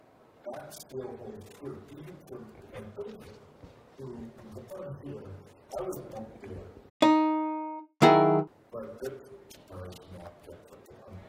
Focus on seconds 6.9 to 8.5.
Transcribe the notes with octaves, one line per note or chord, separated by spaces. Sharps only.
D#4
D#3 F#3 E4 G#4 A#4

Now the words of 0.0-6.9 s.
That still holds true, even for a person who was here. I was born here,